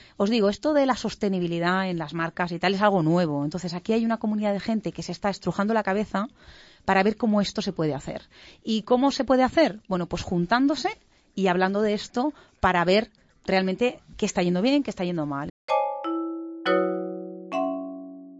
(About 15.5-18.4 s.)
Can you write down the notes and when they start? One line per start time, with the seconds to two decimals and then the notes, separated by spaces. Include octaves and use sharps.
15.68 C5 C#5 D#5 G#5 A5 D6
16.04 E4
16.66 F#3 E4 F#4 B4 C#5 D#6
17.52 C#4 E5 F#5 C6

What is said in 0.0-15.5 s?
os digo, esto de la sostenibilidad en las marcas y tal es algo nuevo, entonces aquí hay una comunidad de gente que se está estrujando la cabeza para ver cómo esto se puede hacer. ¿Y cómo se puede hacer? Bueno, pues juntándose y hablando de esto para ver realmente qué está yendo bien, qué está yendo mal.